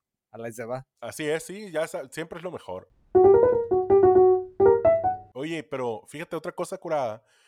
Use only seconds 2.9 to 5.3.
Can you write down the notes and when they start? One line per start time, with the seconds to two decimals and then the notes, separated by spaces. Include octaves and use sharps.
3.15 F#4
3.24 G4
3.34 A#4
3.43 B4
3.52 A#4
3.71 F#4
3.90 G4
4.03 F#4
4.15 F#4
4.60 G4
4.66 A#4
4.85 E5
5.04 F#5